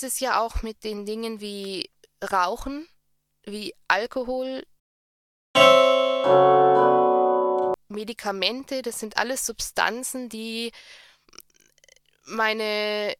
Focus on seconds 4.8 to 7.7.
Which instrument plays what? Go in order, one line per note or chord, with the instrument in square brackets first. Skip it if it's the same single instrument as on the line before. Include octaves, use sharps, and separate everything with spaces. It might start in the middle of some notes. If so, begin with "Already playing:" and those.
[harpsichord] C4 C#5 E5
[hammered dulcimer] C#3 F#3 A4
B3 B4 D5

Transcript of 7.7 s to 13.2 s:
Medikamente, das sind alles Substanzen, die meine,